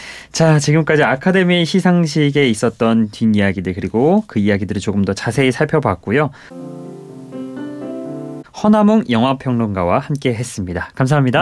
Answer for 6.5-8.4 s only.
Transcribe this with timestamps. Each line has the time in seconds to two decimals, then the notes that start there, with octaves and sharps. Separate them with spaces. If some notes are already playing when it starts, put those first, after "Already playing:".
Already playing: F3 C4
6.59 D3
6.84 G3
7.09 C3
7.32 G3 C4
7.56 C3 D4
7.81 G3 C4 E4
8.05 D3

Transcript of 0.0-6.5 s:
자, 지금까지 아카데미 시상식에 있었던 뒷이야기들 그리고 그 이야기들을 조금 더 자세히 살펴봤고요.